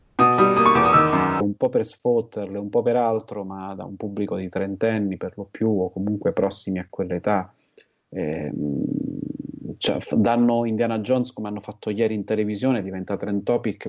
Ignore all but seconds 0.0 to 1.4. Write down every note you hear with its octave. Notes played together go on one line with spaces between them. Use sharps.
B2 D#6
G3 D#6
A#3 D#6
C#6
E2 D6
D#6
D#3 E6
F#2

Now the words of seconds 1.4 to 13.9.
un po' per sfotterle, un po' per altro, ma da un pubblico di trentenni per lo più o comunque prossimi a quell'età. Eh, cioè, danno Indiana Jones come hanno fatto ieri in televisione, diventa trend topic